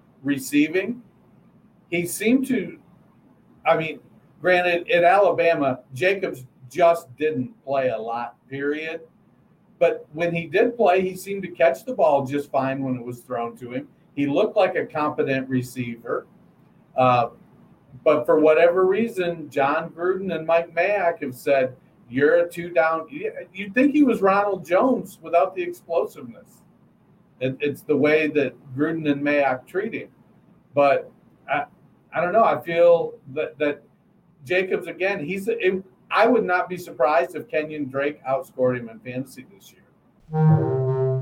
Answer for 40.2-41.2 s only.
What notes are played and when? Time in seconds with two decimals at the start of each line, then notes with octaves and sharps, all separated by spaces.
40.31 D#3
40.50 A2
40.58 C3
40.84 C3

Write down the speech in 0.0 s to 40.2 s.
receiving. He seemed to, I mean, granted, in Alabama, Jacobs just didn't play a lot, period. But when he did play, he seemed to catch the ball just fine when it was thrown to him. He looked like a competent receiver. Uh, but for whatever reason, Jon Gruden and Mike Mayock have said, you're a two down. You'd think he was Ronald Jones without the explosiveness. It, it's the way that Gruden and Mayock treat him. But I, I don't know. I feel that, that Jacobs, again, he's. It, I would not be surprised if Kenyan Drake outscored him in fantasy this year,